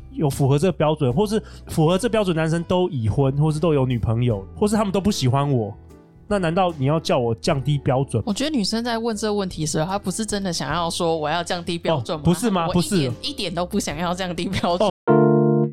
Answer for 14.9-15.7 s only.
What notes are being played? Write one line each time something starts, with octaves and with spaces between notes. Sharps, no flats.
D3 A3 F4 A#4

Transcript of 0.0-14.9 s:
有符合这个标准，或是符合这标准男生都已婚，或是都有女朋友，或是他们都不喜欢我。那难道你要叫我降低标准？我觉得女生在问这个问题的时候，她不是真的想要说我要降低标准吗？哦、不是吗？不是，一点都不想要降低标准。